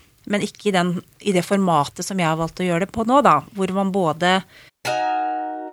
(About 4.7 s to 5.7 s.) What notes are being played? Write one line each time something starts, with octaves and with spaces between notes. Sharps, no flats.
D#4 F#4 A#4 G#5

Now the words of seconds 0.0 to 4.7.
men ikke i, den, i det formatet som jeg har valgt å gjøre det på nå, da. Hvor man både